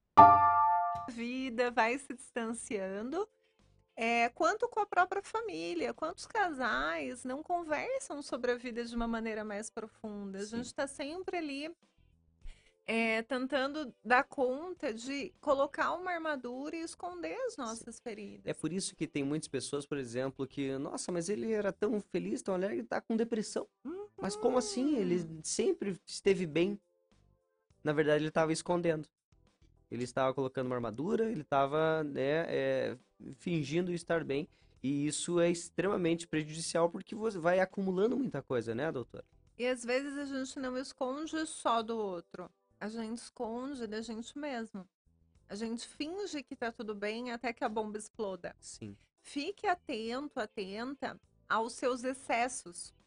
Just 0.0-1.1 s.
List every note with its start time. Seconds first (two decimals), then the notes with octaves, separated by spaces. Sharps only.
0.17 F5 A5 D6